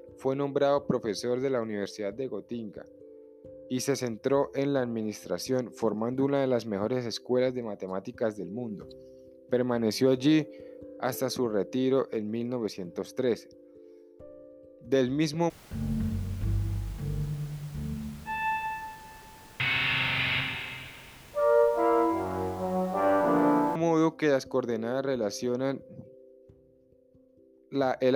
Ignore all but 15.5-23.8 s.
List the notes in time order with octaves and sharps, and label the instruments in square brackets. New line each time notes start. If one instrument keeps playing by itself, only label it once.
[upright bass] F#1 A2
E1 F#2
G1 E3
D3 D#3
D2 F3
[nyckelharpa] A5
[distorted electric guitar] C3 F#4
[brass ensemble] A#4 D5
A#3 E4 F5
F#2
F#3
G2 D4 G4
D3 E3 F3 A#3 B3 D4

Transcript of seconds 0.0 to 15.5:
fue nombrado profesor de la Universidad de Gotinga y se centró en la administración, formando una de las mejores escuelas de matemáticas del mundo. Permaneció allí hasta su retiro en 1913. Del mismo